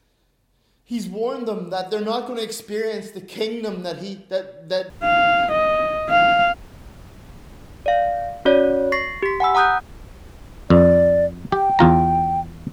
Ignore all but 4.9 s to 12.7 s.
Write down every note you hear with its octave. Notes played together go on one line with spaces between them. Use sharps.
F5
D#5
F5
D5 F5
C#4 F#4 C#5 D5
C#6 A6 A#6 C7
G4 B6
F#5 G#5 B5 E6
F#5 A#5 D#6 F#6 G6
F2 D5
G4 G5
E2 F4 A#5